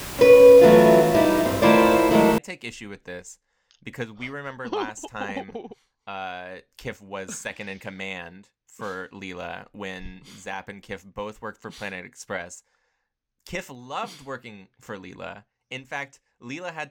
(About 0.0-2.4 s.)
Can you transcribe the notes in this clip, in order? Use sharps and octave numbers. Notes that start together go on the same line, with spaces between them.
C#4 B4
E3 F#3 A3 B3 C#4 F4
G3 D#4 E4
G2 C4
D#3 A3 E4 F4 C5 D5
D#3 F#3 G#3 A3 E4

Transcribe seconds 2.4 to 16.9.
take issue with this because we remember last time uh, Kif was second in command for Leela when Zapp and Kif both worked for Planet Express. Kif loved working for Leela. In fact, Leela had